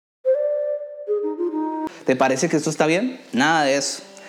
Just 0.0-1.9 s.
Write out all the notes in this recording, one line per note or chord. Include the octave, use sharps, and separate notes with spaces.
C5
D5
G#4
D#4
F4
D#4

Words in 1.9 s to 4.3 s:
¿Te parece que esto está bien? Nada de eso.